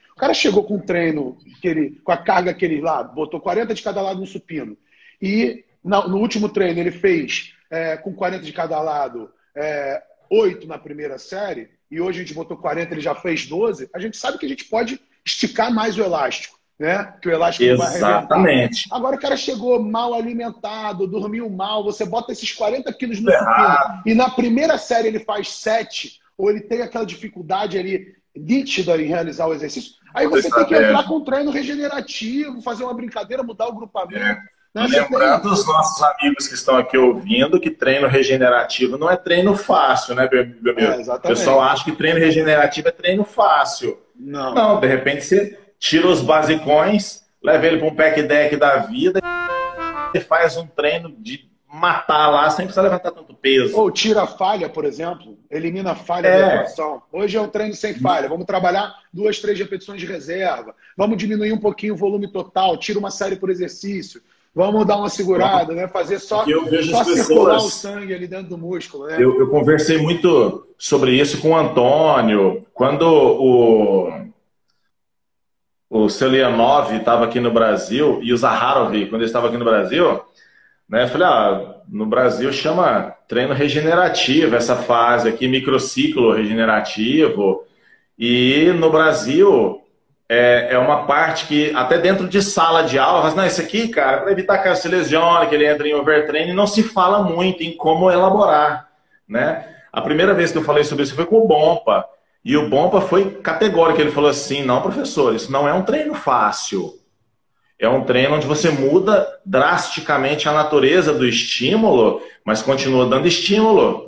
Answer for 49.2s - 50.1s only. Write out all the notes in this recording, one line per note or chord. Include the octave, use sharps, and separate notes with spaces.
F4
C5
E4
D4